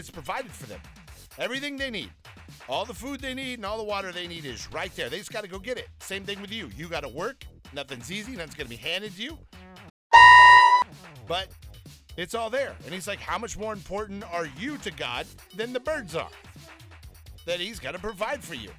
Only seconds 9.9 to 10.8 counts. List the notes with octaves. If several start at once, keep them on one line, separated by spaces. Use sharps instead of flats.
A#5 B5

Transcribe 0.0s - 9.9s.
It's provided for them. Everything they need, all the food they need and all the water they need is right there. They just got to go get it. Same thing with you. You got to work. Nothing's easy. Nothing's to be handed to you.